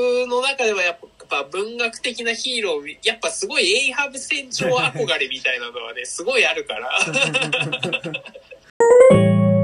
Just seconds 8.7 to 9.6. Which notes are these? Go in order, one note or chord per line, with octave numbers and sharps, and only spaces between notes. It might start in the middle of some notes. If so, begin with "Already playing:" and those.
A#4
B4
C5
A2 E3 G3 C#5